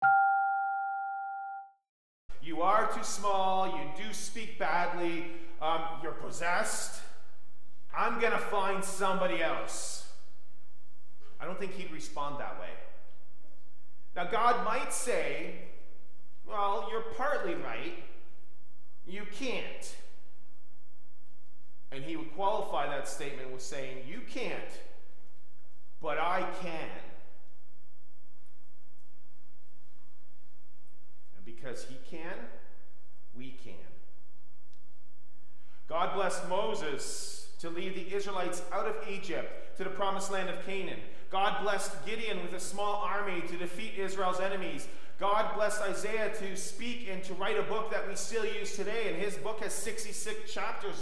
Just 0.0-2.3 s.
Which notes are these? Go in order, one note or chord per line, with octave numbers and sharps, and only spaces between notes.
G5 F6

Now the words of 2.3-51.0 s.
You are too small. You do speak badly. Um, you're possessed. I'm going to find somebody else. I don't think he'd respond that way. Now, God might say, well, you're partly right. You can't. And he would qualify that statement with saying, You can't, but I can. And because he can, we can. God blessed Moses to lead the Israelites out of Egypt to the promised land of Canaan. God blessed Gideon with a small army to defeat Israel's enemies. God blessed Isaiah to speak and to write a book that we still use today, and his book has 66 chapters